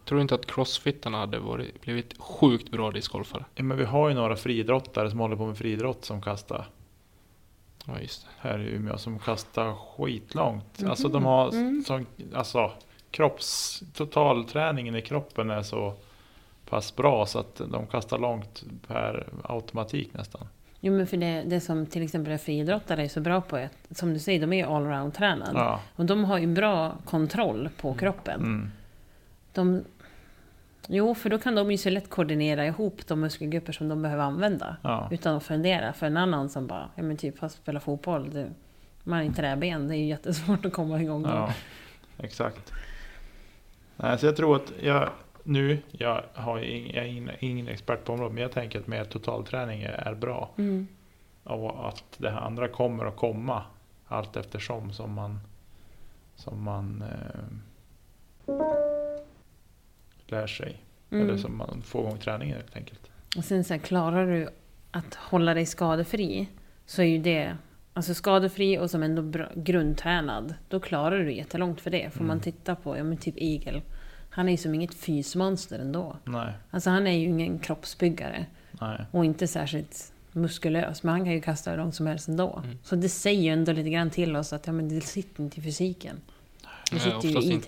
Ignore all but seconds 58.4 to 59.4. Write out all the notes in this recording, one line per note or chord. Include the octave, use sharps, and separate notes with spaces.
C#4
D#4
D4